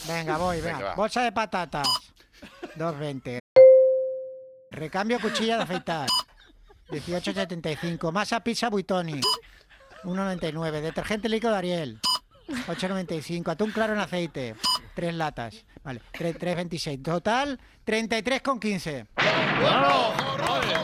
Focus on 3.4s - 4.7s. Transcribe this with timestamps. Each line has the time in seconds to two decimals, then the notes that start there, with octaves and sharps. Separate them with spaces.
3.56 C5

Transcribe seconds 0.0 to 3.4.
Venga, voy, venga. Bolsa de patatas, 2.20.